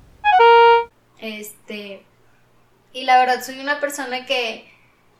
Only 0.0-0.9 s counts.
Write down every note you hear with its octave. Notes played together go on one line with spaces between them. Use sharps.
G#5
F#5
A#4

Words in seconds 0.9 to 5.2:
Este. Y la verdad, soy una persona que